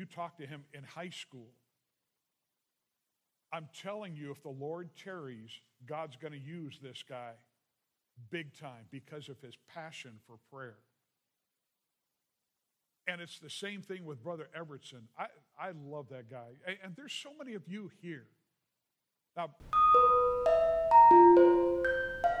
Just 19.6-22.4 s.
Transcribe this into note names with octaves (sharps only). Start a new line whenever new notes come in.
D#6
B4
E5
A#5
F4
C5
G6
F5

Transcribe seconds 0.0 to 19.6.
talked to him in high school. I'm telling you, if the Lord tarries, God's going to use this guy big time because of his passion for prayer. And it's the same thing with Brother Evertson. I, I love that guy. And there's so many of you here. Now,